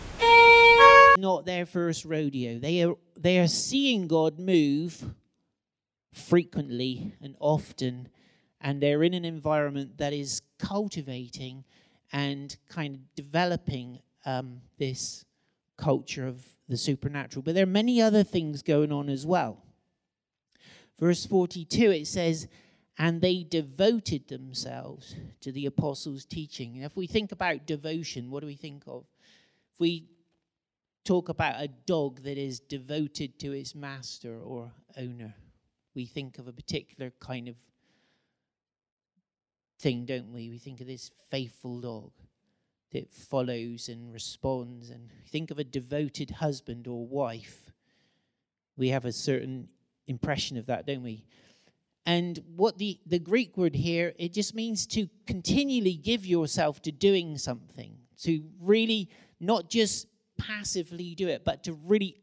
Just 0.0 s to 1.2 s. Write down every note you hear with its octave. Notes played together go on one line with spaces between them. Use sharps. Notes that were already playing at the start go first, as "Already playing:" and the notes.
A#4
C#5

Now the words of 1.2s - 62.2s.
not their first rodeo. They are, they are seeing God move frequently and often and they're in an environment that is cultivating and kind of developing um, this culture of the supernatural. But there are many other things going on as well. Verse 42, it says, and they devoted themselves to the apostles' teaching. And if we think about devotion, what do we think of? If we talk about a dog that is devoted to its master or owner, we think of a particular kind of thing, don't we? We think of this faithful dog that follows and responds. And think of a devoted husband or wife. We have a certain impression of that, don't we? And what the, the Greek word here, it just means to continually give yourself to doing something, to really not just passively do it, but to really